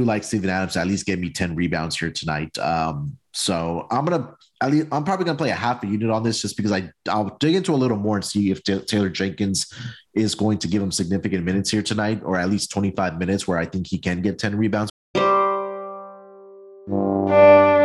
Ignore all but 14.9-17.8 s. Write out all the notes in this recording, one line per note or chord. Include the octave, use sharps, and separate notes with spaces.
G3 G4 C5
G2 F4
D4 D5